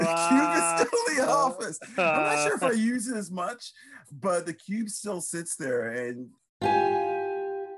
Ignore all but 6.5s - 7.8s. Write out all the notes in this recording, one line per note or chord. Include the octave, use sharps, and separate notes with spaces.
F4 G4 G#5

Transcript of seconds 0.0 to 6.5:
cube is still in the office. I'm not sure if I use it as much, but the cube still sits there and